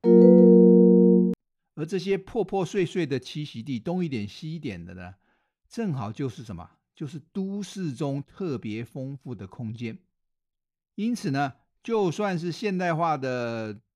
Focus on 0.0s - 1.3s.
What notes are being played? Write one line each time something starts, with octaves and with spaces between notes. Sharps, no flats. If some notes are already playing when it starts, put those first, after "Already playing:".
F#3 A#3 F4 A#4
B4
A#4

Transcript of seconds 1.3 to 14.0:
而这些破破碎碎的栖息地，东一点西一点的呢，正好就是什么？就是都市中特别丰富的空间。因此呢，就算是现代化的